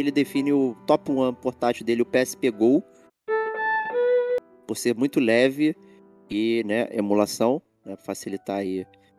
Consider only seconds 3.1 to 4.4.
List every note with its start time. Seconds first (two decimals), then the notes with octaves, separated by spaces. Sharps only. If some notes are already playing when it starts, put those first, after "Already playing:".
3.28 A4
3.57 A5
3.93 B4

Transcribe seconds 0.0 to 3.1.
Ele define o top 1 portátil dele, o PSP Go,